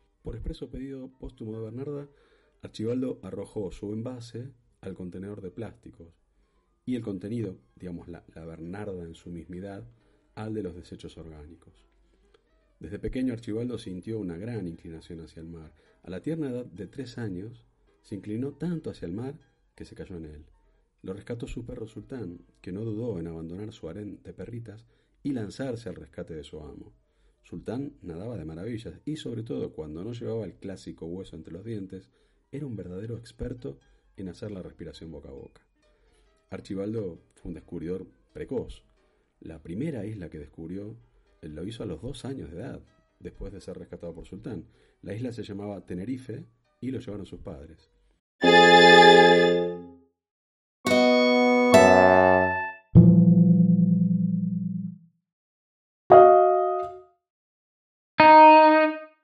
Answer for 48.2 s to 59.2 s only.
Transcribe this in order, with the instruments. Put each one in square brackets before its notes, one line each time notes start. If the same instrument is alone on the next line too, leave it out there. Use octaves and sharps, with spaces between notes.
[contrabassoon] F2 [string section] G#4 A6
[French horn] B3 [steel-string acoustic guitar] F#4 D#5 [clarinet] C#6
[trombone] F#2 [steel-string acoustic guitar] E5 [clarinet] A5
[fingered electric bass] A#2 E3 F3 G3
[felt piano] F#4 D#5 F5
[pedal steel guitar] D#4